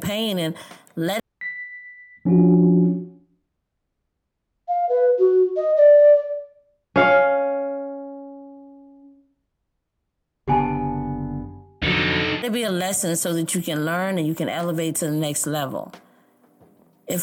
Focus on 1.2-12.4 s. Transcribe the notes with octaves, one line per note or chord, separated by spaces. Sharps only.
B6
F3 C#4 D4 F4 F#4
F5
B4
F#4
D#5
D5
C#4 F5
F#1 D3 B3 G4 G#5 A5
F2 D3 F#3 D#4 A4